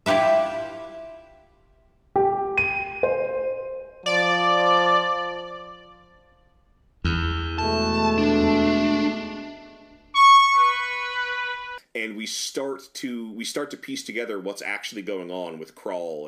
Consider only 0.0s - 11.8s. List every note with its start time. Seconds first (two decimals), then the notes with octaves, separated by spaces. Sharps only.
0.06 E4 F4 G4 B4 E5
2.16 G4
2.58 D#7
3.03 C5
4.06 F3 D5
7.04 E2
7.58 B2 G#3 A3 A5
8.18 D4
10.14 C#6
10.53 B4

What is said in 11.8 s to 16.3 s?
and we start to we start to piece together what's actually going on with Krall